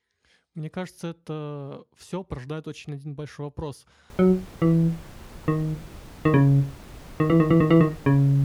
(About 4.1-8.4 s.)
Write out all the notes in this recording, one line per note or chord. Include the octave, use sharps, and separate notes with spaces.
F#3
E3
D#3
D#3
C#3
D#3
E3
D#3
E3
D#3
E3
D#3
C#3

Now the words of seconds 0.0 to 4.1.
Мне кажется, это все порождает очень один большой вопрос.